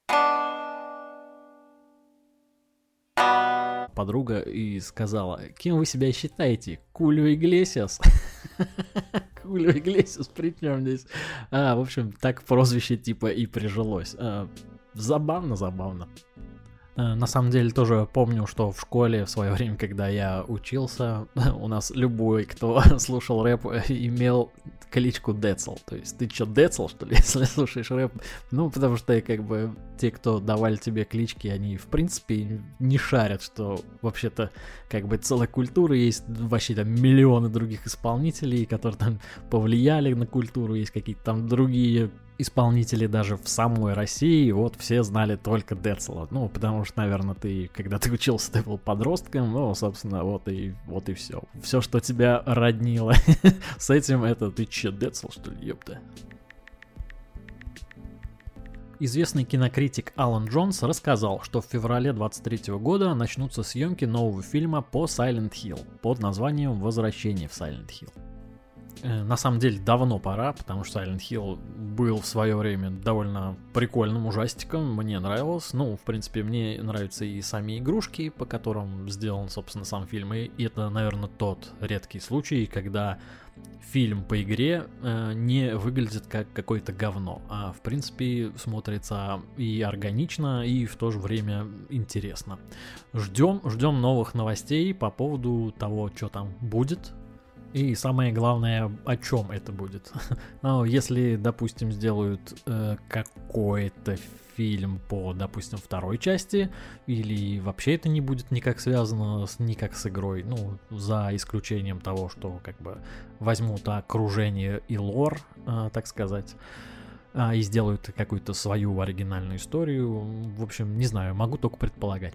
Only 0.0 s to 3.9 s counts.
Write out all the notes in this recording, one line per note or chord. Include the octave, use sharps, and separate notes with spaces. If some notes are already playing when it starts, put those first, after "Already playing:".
G#3 B3 D4
B2 G3 B3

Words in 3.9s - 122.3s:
подруга и сказала, кем вы себя считаете? Кулио Иглесиас? Кулио Иглесиас, при чем здесь? А, в общем, так прозвище типа и прижилось. А, забавно, забавно. Э, на самом деле тоже помню, что в школе в свое время, когда я учился, у нас любой, кто слушал рэп, имел кличку Децл. То есть ты что, Децл, что ли, если слушаешь рэп? Ну, потому что как бы те, кто давали тебе клички, они в принципе не шарят, что вообще-то как бы целая культура, есть вообще там миллионы других исполнителей, которые там повлияли на культуру, есть какие-то там другие исполнители даже в самой России, вот все знали только Децла. Ну, потому что, наверное, ты, когда ты учился, ты был подростком, ну, собственно, вот и, вот и все. Все, что тебя роднило с этим, это ты че, Децл, что ли, ёпта? Известный кинокритик Алан Джонс рассказал, что в феврале 23 года начнутся съемки нового фильма по Silent Hill под названием «Возвращение в Silent Hill». Э, на самом деле давно пора, потому что Silent Hill был в свое время довольно прикольным ужастиком, мне нравилось. Ну, в принципе, мне нравятся и сами игрушки, по которым сделан, собственно, сам фильм. И это, наверное, тот редкий случай, когда фильм по игре э, не выглядит как какое-то говно, а в принципе смотрится и органично, и в то же время интересно. Ждем, ждем новых новостей по поводу того, что там будет, и самое главное, о чем это будет. ну, если, допустим, сделают э, какой-то фильм по, допустим, второй части, или вообще это не будет никак связано с, никак с игрой, ну, за исключением того, что как бы возьмут окружение и лор, э, так сказать, э, и сделают какую-то свою оригинальную историю. В общем, не знаю, могу только предполагать